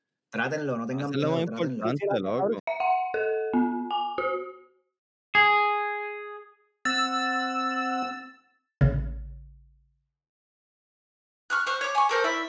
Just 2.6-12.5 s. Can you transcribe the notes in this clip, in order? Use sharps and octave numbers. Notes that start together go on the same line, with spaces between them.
E5
F#5
A4
B3
G#5
F#4
G#4
C4 F#5 E6 A6
A1 C#3
C#6 F6 F#6
C5 C#6
C#5 D6
G#5 C#6
A4 A#4 C5
E4 D5 E5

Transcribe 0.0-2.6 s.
Trátenlo, no tengan Eso es lo miedo, más importante. Si la, cabrón, loco.